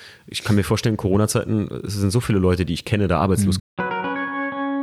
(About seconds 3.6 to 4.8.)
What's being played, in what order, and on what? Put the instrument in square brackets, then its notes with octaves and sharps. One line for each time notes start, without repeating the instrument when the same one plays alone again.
[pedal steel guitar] F#3 B4
A#4
C#4 B4
C#5
C#4
C#4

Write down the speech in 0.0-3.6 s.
Ich kann mir vorstellen, in Corona-Zeiten sind so viele Leute, die ich kenne, da arbeitslos